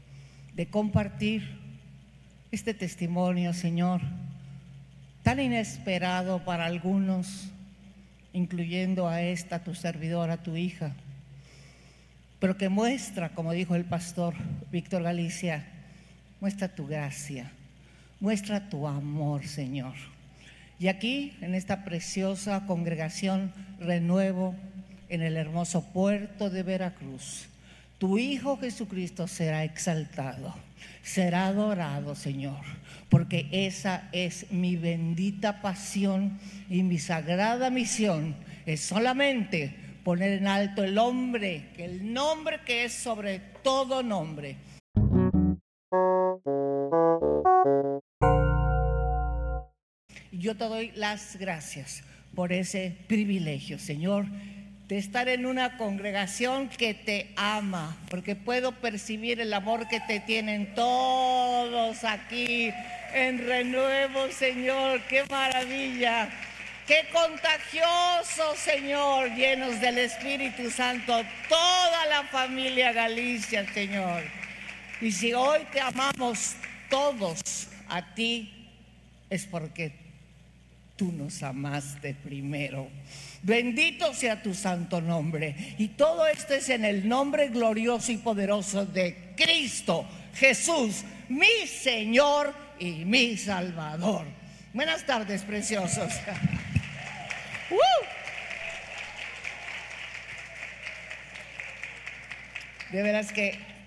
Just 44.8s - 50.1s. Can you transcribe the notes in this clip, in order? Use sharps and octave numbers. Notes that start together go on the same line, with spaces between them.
C2 G#2
F#2 B2 F#3
E2 F#3 D4
F#3
C#3
E3
D2
F#4
C#3
C#3
A#1 D3 A#4 C5 F#5 F6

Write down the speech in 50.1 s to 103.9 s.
Y yo te doy las gracias por ese privilegio, Señor de estar en una congregación que te ama, porque puedo percibir el amor que te tienen todos aquí en renuevo, Señor. Qué maravilla. Qué contagioso, Señor, llenos del Espíritu Santo, toda la familia Galicia, Señor. Y si hoy te amamos todos a ti, es porque tú nos amaste primero. Bendito sea tu santo nombre. Y todo esto es en el nombre glorioso y poderoso de Cristo Jesús, mi Señor y mi Salvador. Buenas tardes, preciosos. De veras que